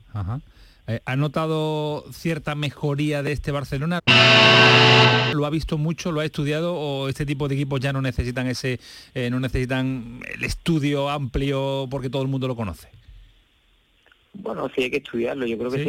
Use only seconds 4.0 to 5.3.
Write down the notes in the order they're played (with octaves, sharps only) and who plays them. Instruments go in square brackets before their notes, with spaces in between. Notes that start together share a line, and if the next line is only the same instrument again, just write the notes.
[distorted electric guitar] B2 A3